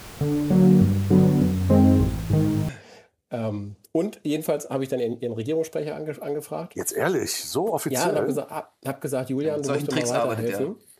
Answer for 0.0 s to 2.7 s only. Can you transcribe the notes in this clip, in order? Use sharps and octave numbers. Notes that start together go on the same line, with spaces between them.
D3
F#3 A#3
G2
D3 F#3 B3
F#2
D#3 G#3 C4
A1
G#2 D#3